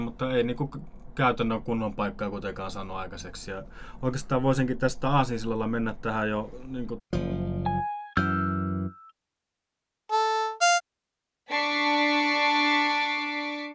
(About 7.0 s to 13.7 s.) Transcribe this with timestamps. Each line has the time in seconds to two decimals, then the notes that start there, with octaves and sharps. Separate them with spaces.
7.13 F#1 F3
7.66 G#5
8.17 F#2 E3 E6 F6 G6
10.11 A4
10.61 F5
11.51 D4 A5 C#6 D6 B6 C7